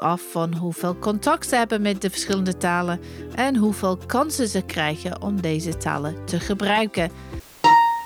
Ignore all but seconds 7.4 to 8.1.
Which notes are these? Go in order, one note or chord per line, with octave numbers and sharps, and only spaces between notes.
A#5